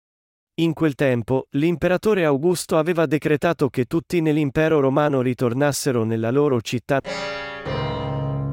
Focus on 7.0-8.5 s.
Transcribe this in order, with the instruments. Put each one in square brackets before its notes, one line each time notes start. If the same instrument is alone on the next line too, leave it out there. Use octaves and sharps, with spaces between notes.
[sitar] C#3 G3 C#4
[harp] C#2 A2 [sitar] D#3 C4